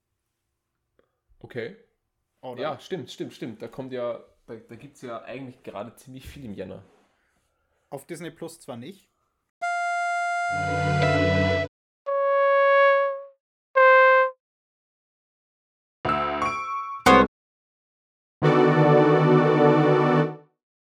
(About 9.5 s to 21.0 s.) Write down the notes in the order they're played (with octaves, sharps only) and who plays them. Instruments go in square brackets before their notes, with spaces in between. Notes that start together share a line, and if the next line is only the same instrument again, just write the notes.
[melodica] F5
[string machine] F#2 D3 B4
[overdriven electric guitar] E5
[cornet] C#5
C5
[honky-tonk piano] D2 E6
C#6 D7
[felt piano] C2 G#3 [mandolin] B3 C5 C#5
[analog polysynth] D3 D#3 B3 F#4 A4 D5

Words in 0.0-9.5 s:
Okay. Oder? Ja, stimmt, stimmt, stimmt. Da kommt ja, da, da gibt es ja eigentlich gerade ziemlich viel im Jänner. Auf Disney Plus zwar nicht.